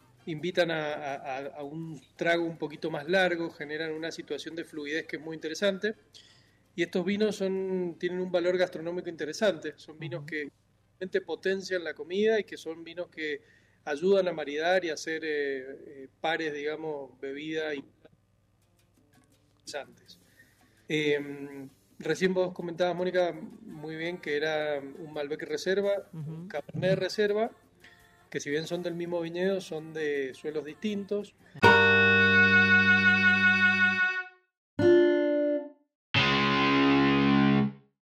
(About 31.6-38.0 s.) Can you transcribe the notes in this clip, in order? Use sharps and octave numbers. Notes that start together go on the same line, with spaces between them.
G2 F#4 A#4 B5
D4 F4
C#3 G#3